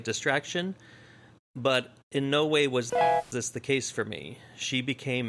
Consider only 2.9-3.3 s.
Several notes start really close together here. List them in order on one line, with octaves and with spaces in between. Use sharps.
B4 F5 E5 G#5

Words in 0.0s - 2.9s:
distraction, but in no way was